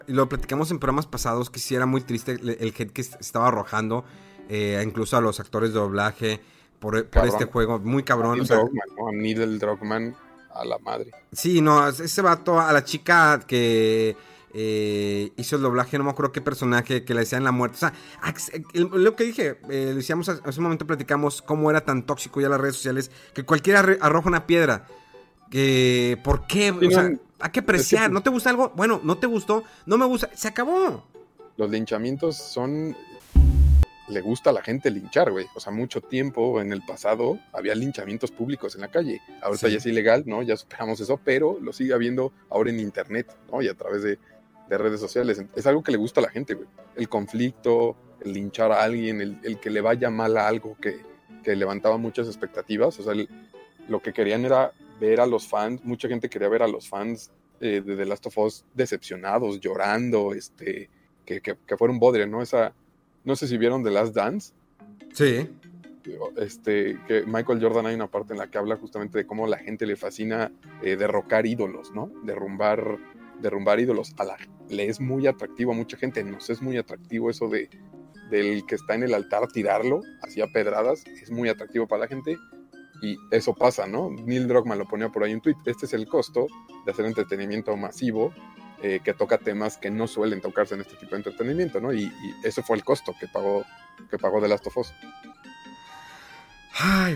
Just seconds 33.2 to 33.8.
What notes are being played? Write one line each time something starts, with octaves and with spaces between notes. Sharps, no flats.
C#2